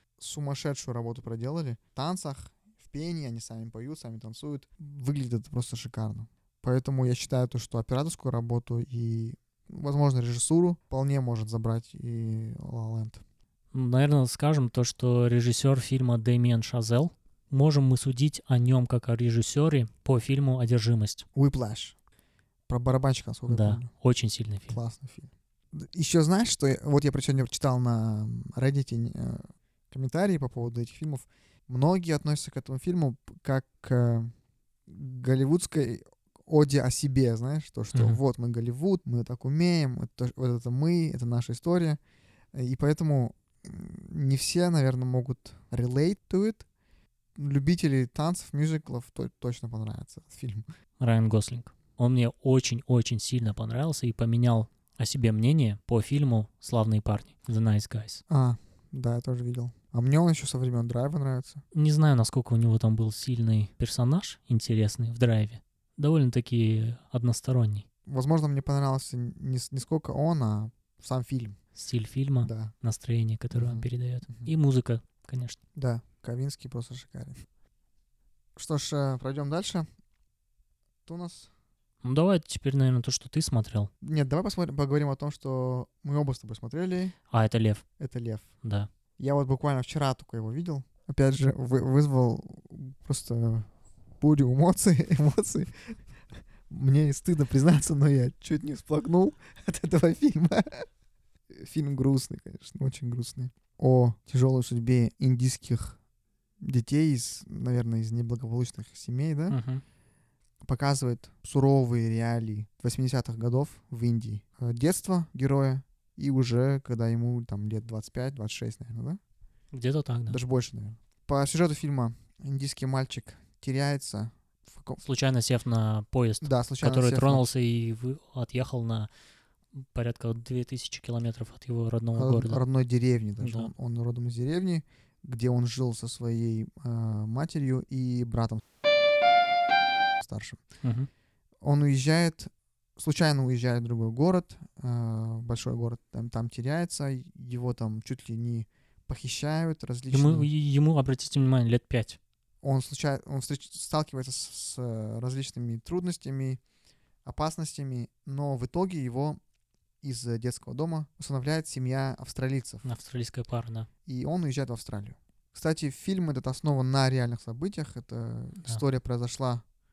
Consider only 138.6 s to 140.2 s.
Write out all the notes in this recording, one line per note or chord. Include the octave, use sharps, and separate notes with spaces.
D5
F5
G5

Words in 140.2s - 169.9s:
старшим. Мгм. Он уезжает, случайно уезжает в другой город, э, большой город, там, там теряется, его там чуть ли не похищают различные... Ему, ему, обратите внимание, лет пять. он случайно он встреч- сталкивается с, с, э, различными трудностями, опасностями, но в итоге его из э, детского дома усыновляет семья австралийцев, Австралийская пара, да. и он уезжает в Австралию. Кстати, фильм этот основан на реальных событиях. Это Да. история произошла